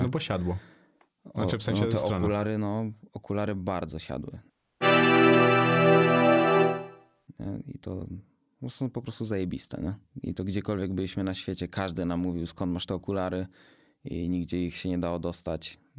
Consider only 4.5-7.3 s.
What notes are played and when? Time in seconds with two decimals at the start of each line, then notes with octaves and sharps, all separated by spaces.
4.80 B2 E3 G4 D5 E6